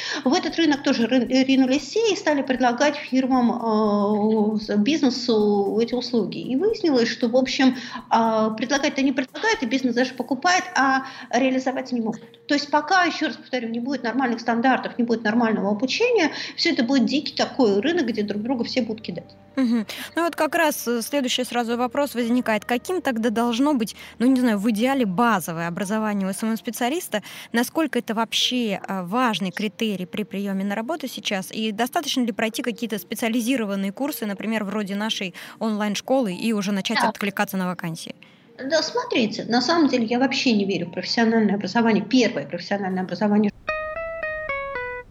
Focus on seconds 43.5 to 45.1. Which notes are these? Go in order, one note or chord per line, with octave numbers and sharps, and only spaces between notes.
D#5
E5
D#5
C#5
B4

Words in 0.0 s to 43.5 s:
в этот рынок тоже ринулись все и стали предлагать фирмам, э, бизнесу эти услуги. И выяснилось, что, в общем, э, предлагать-то не предлагают, и бизнес даже покупает, а реализовать не могут. То есть пока, еще раз повторю, не будет нормальных стандартов, не будет нормального обучения, все это будет дикий такой рынок, где друг друга все будут кидать. Угу. Ну вот как раз э, следующий сразу вопрос возникает. Каким тогда должно быть, ну не знаю, в идеале базовое образование у SMM-специалиста? Насколько это вообще э, важный критерий при приеме на работу сейчас? И достаточно ли пройти какие-то специализированные курсы, например, вроде нашей онлайн-школы, и уже начать да. откликаться на вакансии? Да, смотрите, на самом деле я вообще не верю в профессиональное образование, первое профессиональное образование